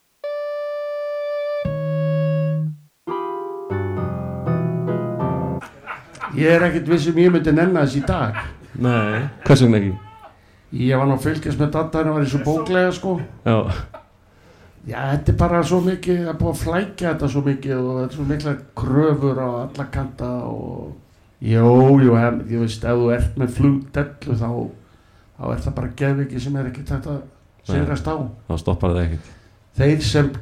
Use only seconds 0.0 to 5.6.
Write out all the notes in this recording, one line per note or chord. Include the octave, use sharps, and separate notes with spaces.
D5
D#3 C#5
F4 G4 G#4 B5
G2 F#4 G#5 A6
F2 C3 D#6
B2 E3 F#4 D#6 A6
G#3 F4 G#4 B4
C2 F2 C#3 C4 G4 A5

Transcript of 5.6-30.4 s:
ég er ekkert vissum ég myndi nenna þess í dag nei, hvers vegna ekki? ég var nú fylgjast með datarinn var í svo bóklega sko Já, Já, þetta er bara svo mikið, það er búið að flækja þetta svo mikið og þetta er svo mikla kröfur á alla kanta og jú, jú, hef, ég veist, ef þú ert með flugdellu þá, þá er það bara geðviki sem er ekki þetta sigrast á. þá stoppar það ekkert Þeir sem